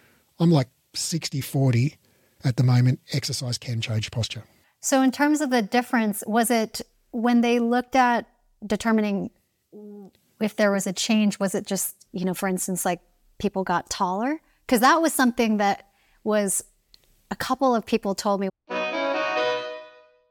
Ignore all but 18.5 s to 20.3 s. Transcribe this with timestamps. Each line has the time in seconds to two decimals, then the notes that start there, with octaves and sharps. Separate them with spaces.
18.70 F#3 B3 D#4
18.92 C#4 E4
19.14 D#4 F#4
19.36 B4 D#5